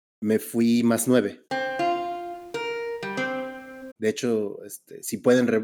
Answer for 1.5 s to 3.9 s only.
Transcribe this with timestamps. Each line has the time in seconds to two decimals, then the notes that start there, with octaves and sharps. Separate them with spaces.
1.51 C4
1.79 F4
2.54 A#4
3.03 G3
3.17 C4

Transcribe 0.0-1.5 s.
me fui más 9.